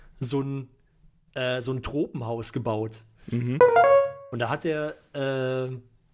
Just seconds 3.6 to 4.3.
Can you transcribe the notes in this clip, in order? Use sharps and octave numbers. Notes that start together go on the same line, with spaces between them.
B4
A#4
F5
C#5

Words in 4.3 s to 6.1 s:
Und da hat er, äh,